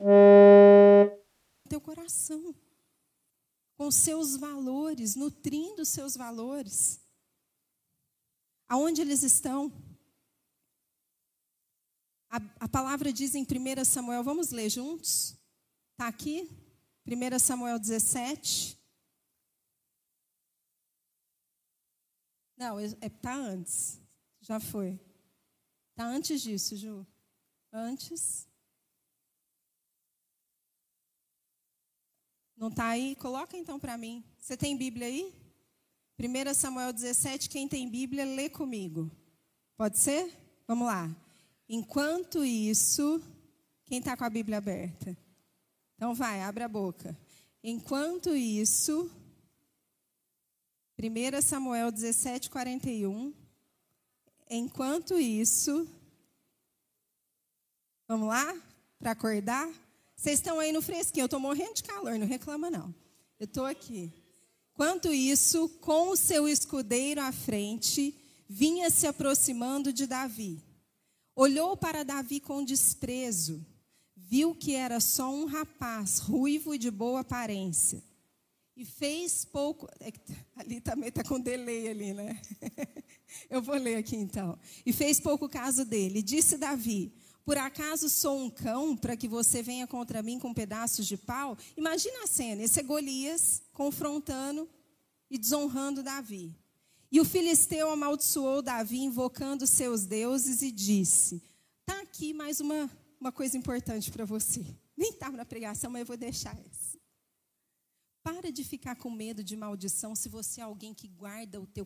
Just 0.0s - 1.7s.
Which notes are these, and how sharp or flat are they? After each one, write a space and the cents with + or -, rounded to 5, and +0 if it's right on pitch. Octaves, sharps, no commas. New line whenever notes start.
G#3 -45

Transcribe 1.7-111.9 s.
teu coração, com seus valores, nutrindo os seus valores. Aonde eles estão? A, a palavra diz em 1 Samuel, vamos ler juntos? Está aqui? 1 Samuel 17. Não, está é, tá antes. Já foi. Está antes disso, Ju. Antes. Não está aí? Coloca então para mim. Você tem Bíblia aí? 1 Samuel 17, quem tem Bíblia, lê comigo. Pode ser? Vamos lá. Enquanto isso, quem está com a Bíblia aberta? Então vai, abre a boca. Enquanto isso, 1 Samuel 17, 41. Enquanto isso, vamos lá? Para acordar? Vocês estão aí no fresquinho, eu estou morrendo de calor, não reclama não. Eu estou aqui. Enquanto isso, com o seu escudeiro à frente, vinha se aproximando de Davi. Olhou para Davi com desprezo, viu que era só um rapaz, ruivo e de boa aparência. E fez pouco. É ali também está com delay ali, né? Eu vou ler aqui então. E fez pouco caso dele. Disse Davi: Por acaso sou um cão para que você venha contra mim com pedaços de pau? Imagina a cena: esse é Golias confrontando e desonrando Davi. E o filisteu amaldiçoou Davi, invocando seus deuses, e disse: Está aqui mais uma, uma coisa importante para você. Nem estava na pregação, mas eu vou deixar essa. Para de ficar com medo de maldição se você é alguém que guarda o teu